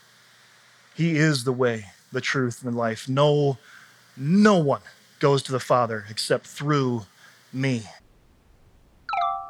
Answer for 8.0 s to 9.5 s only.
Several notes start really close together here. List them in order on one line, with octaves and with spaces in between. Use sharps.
E6 G5 F5 D6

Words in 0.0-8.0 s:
He is the way, the truth, and the life. No, no one goes to the Father except through me,